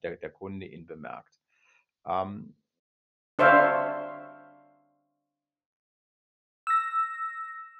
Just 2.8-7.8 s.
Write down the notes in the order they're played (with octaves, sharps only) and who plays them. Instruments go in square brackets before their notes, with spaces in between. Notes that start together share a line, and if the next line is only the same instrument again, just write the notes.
[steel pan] D4 C5 C#5 E5 F5
[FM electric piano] E6 A#6